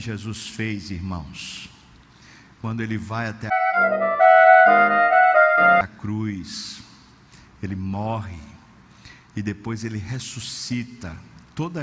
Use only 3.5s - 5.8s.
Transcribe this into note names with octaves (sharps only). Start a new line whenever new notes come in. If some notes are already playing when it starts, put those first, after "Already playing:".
Already playing: E5 F#5
C2 B2 G3 F5
E5
D#5
D5 E5
E5 F#5
D#2 D#3 G#3 B3 D#5 F5
D#5 F5
E5 F#5
D#5 F5
C3 D#3 F#3 A3 C#4 D#5 F5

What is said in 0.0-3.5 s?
Jesus fez, irmãos, quando ele vai até